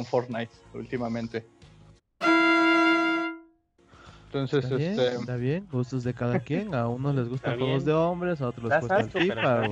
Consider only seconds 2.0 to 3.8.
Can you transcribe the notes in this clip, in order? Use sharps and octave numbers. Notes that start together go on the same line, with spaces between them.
E4 F5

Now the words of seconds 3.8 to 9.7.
Entonces, está bien, este, está bien, gustos de cada quien. A unos les gustan juegos de hombres, a otros les gusta el FIFA, güey.